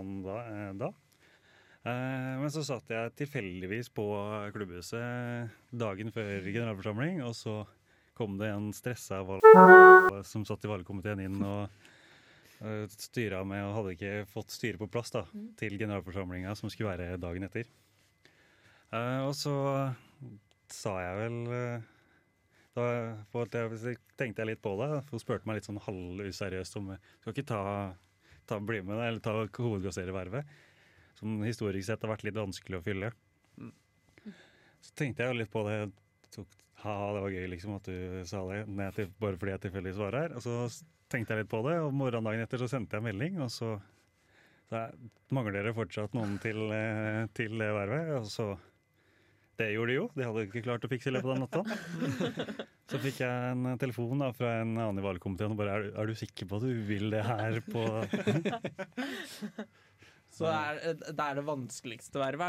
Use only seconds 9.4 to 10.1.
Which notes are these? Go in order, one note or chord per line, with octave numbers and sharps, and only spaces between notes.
A4
F#3
F#4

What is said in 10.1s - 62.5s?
som satt i valgkomiteen inn og uh, styra med og hadde ikke fått styret på plass da, til generalforsamlinga som skulle være dagen etter. Eh, og så sa jeg vel eh, da tenkte jeg litt på det. Hun spurte meg litt sånn halvuseriøst om jeg skal ikke ta, ta bli med deg, eller ta hovedgrosserervervet. Som historisk sett har vært litt vanskelig å fylle. Så tenkte jeg litt på det. Tok, ha, det var gøy liksom at du sa det, til, bare fordi jeg tilfeldigvis var her. Og så tenkte jeg litt på det, og morgendagen etter så sendte jeg en melding, og så så mangler dere fortsatt noen til, eh, til det vervet? Og så Det gjorde de jo. De hadde ikke klart å fikse i løpet av natta. Så fikk jeg en telefon da, fra en annen i valgkomiteen og bare er, du- er du sikker på at du vil det her på Så er, det er det vanskeligste vervet?